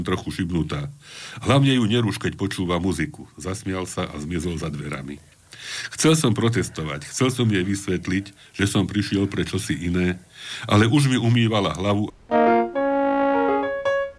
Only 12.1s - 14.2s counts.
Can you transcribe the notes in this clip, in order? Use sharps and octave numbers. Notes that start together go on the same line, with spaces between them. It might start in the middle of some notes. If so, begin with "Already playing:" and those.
A#3 D#4
F4
C#4 C#5
C#5
A#4
G#4
C#5
C#5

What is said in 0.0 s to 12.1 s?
trochu šibnutá. Hlavne ju nerúš, keď počúva muziku. Zasmial sa a zmiezol za dverami. Chcel som protestovať, chcel som jej vysvetliť, že som prišiel pre čosi iné, ale už mi umývala hlavu